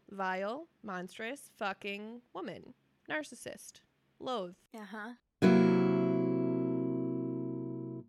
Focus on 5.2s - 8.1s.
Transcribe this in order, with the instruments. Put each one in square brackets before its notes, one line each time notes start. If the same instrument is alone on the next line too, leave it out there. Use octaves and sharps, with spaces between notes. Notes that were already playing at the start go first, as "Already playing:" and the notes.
[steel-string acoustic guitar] C3 F#3 A#3 E4